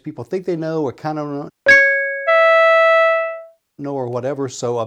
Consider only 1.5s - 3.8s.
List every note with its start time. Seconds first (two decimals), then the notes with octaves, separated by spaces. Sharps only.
1.66 C#5 G#6 C#7
2.28 E5